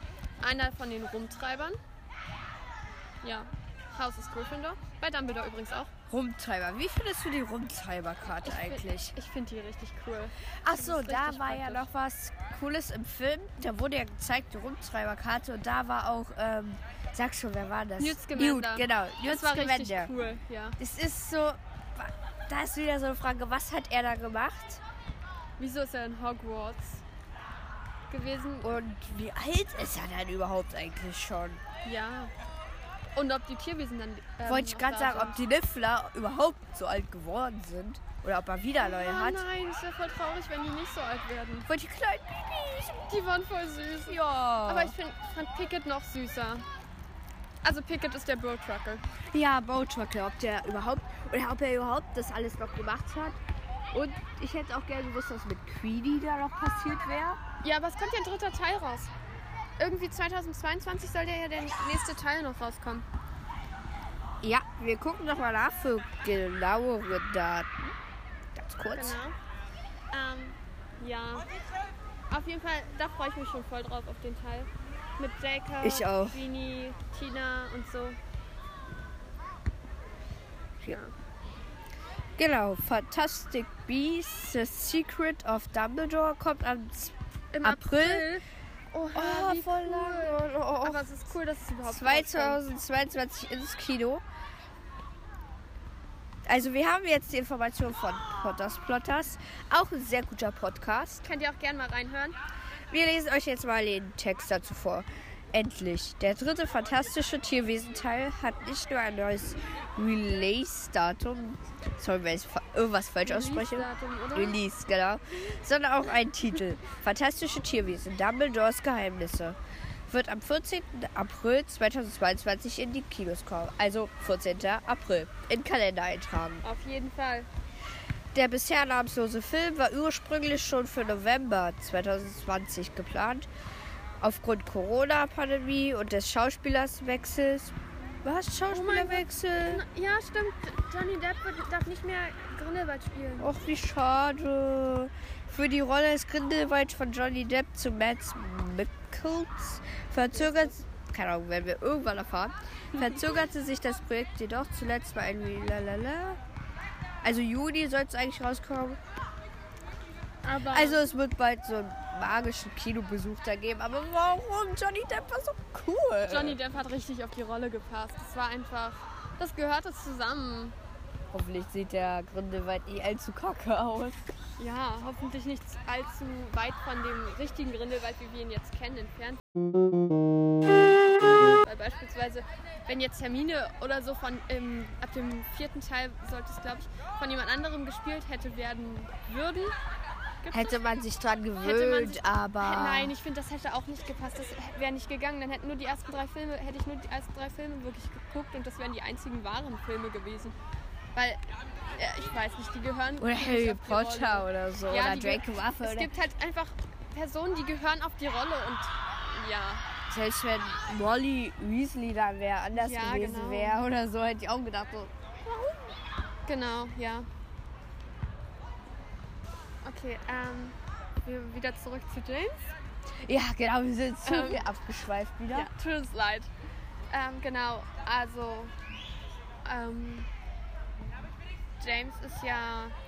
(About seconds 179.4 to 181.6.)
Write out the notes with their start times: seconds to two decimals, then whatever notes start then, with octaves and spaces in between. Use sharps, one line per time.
179.55 F3
179.74 F#3
179.92 F3
180.10 D#3
180.66 G4
181.21 D3 G#4
181.40 C3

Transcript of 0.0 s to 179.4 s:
einer von den Rumtreibern. Ja, Haus ist Gryffindor. Bei Dumbledore übrigens auch. Rumtreiber. Wie findest du die Rumtreiberkarte eigentlich? Ich finde die richtig cool. Ach so, ist da richtig war ja praktisch. noch was Cooles im Film. Da wurde ja gezeigt, die Rumtreiberkarte. Und da war auch, ähm, sag schon, wer war das? Newt Scamander. Newt, genau. Newt Das war richtig Scamander. cool, ja. Es ist so, da ist wieder so eine Frage, was hat er da gemacht? Wieso ist er in Hogwarts gewesen? Und wie alt ist er denn überhaupt eigentlich schon? Ja. Und ob die Tierwesen dann. Ähm, Wollte ich gerade sagen, ob die Niffler überhaupt so alt geworden sind. Oder ob er wieder neue Oh hat. nein, ist ja voll traurig, wenn die nicht so alt werden. Weil die kleinen Babys. Die waren voll süß. Ja. Aber ich find, fand Pickett noch süßer. Also Pickett ist der Bro-Trucker. Ja, Bowtrucker, ob der überhaupt, oder ob er überhaupt das alles noch gemacht hat. Und ich hätte auch gerne gewusst, was mit Queenie da noch passiert wäre. Ja, aber es kommt ja ein dritter Teil raus. Irgendwie 2022 soll der ja der nächste Teil noch rauskommen. Ja, wir gucken noch mal nach für genauere Daten. Ganz kurz. Genau. Ähm, ja. Auf jeden Fall, da freue ich mich schon voll drauf auf den Teil. Mit Jacob, Ich auch. Queenie, Tina und so. Ja. Genau, Fantastic Beasts, The Secret of Dumbledore kommt am Im April. Oha, Oh, voll cool. lang. Oh. Aber es ist cool, dass es überhaupt rauskommt. 2022 ins Kino. Also wir haben jetzt die Information von Potters Plotters. Auch ein sehr guter Podcast. Könnt ihr auch gerne mal reinhören. Wir lesen euch jetzt mal den Text dazu vor. Endlich. Der dritte fantastische Tierwesenteil hat nicht nur ein neues Release-Datum, sorry, wenn ich irgendwas falsch ausspreche. Release, genau. Sondern auch einen Titel. Fantastische Tierwesen, Dumbledores Geheimnisse. Wird am 14. April 2022 in die Kinos kommen. Also 14. April. In Kalender eintragen. Auf jeden Fall. Der bisher namenslose Film war ursprünglich schon für November 2020 geplant. Aufgrund Corona-Pandemie und des Schauspielerswechsels. Was? Schauspielerwechsel? Ja, stimmt. Johnny Depp darf nicht mehr Grindelwald spielen. Och, wie schade. Für die Rolle des Grindelwald von Johnny Depp zu Mads Mikkelsen verzögert, keine Ahnung, werden wir irgendwann erfahren, verzögerte sich das Projekt jedoch zuletzt bei einem Lalala. Also Juni soll es eigentlich rauskommen. Aber Also es wird bald so einen magischen Kinobesuch da geben. Aber warum? Johnny Depp war so cool. Johnny Depp hat richtig auf die Rolle gepasst. Das war einfach. Das gehörte zusammen. Hoffentlich sieht der Grindelwald nie allzu kacke aus. Ja, hoffentlich nicht allzu weit von dem richtigen Grindelwald, wie wir ihn jetzt kennen, entfernt.